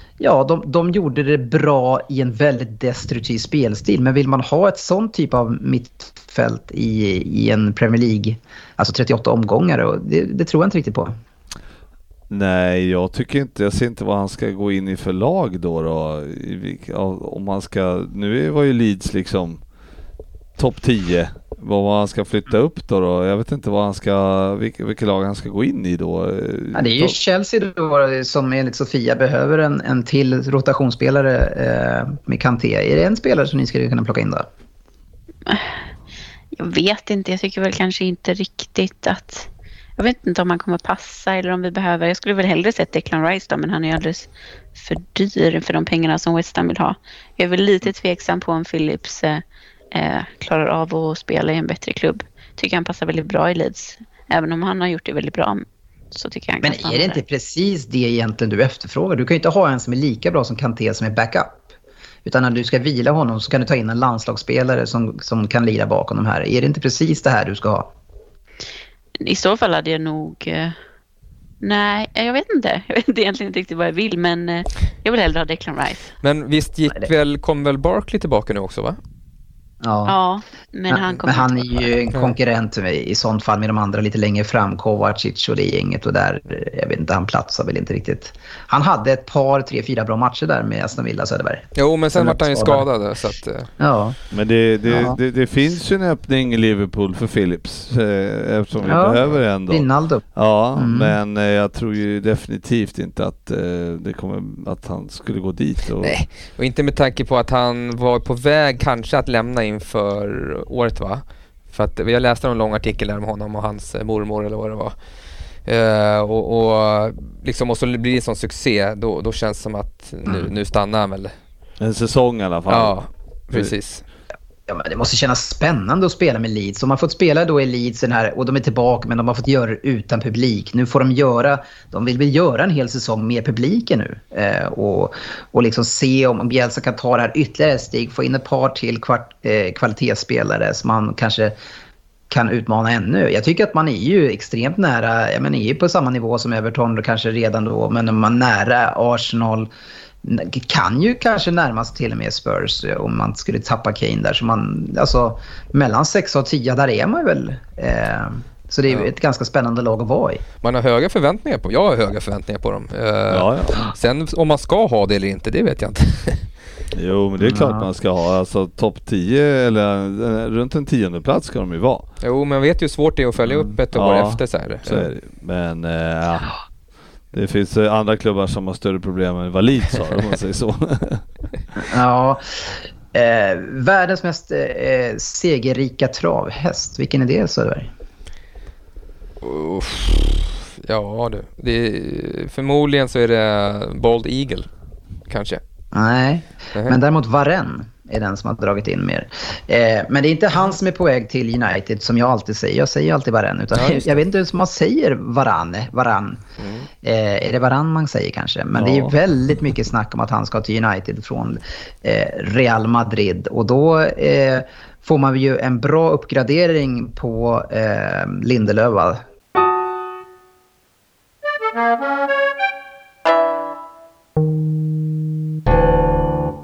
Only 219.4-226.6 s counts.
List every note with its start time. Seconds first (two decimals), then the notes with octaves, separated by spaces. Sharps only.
219.55 F#4 A5 D#6
221.44 D5
221.61 A4
221.75 A#3
222.00 C#4
222.28 C#5
222.59 G5
223.25 E3 D4 E5
224.37 D#3
225.66 D#1 D2 E3